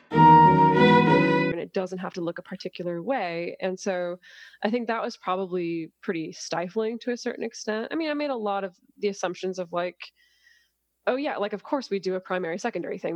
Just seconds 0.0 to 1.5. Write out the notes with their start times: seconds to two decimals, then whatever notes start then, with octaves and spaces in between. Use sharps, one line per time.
0.11 E2 D#3 A#3 D#4 A#4
0.43 D#3 F#3 C#4
0.75 G#2 E3 B3 F#4 B4
1.07 D#3 F#3 C#4 E4 G#4 B4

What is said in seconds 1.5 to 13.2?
and it doesn't have to look a particular way. And so i think that was probably pretty stifling to a certain extent. I mean i made a lot of the assumptions of like oh yeah like of course we do a primary secondary thing.